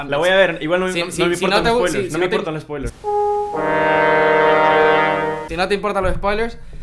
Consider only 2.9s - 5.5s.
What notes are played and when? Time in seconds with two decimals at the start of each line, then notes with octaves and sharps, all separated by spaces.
3.05 G#4
3.55 G2 D#3 A#4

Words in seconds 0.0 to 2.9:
La voy a ver. Igual no, Si- no- si- no me si importan te los spoilers. si- no me te- importan los spoilers.